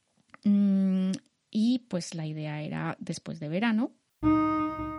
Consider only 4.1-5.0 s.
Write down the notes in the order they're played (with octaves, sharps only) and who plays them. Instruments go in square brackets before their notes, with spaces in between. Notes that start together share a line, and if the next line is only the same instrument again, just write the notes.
[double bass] D#4